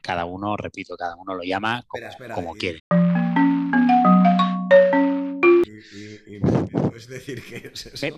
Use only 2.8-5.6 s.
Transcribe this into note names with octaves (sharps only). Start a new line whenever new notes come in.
F3
A#3
C#4
B3
F#5
F#3
F5
C#6
C#5
C#4
F4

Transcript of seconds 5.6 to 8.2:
Y, y, ¿Me puedes decir qué es eso?